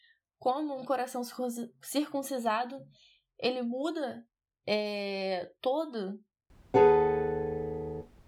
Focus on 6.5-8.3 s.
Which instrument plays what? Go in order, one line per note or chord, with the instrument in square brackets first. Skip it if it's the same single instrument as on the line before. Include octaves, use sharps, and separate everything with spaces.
[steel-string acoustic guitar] D#2 C3 G#4 A4 B4 F#5